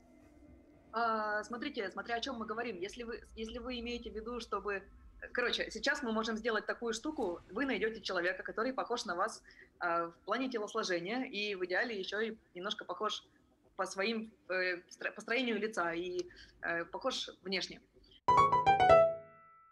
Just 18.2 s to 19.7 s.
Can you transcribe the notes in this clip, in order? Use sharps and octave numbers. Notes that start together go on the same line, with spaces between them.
B5
C#6
B5
G5
F#5
E5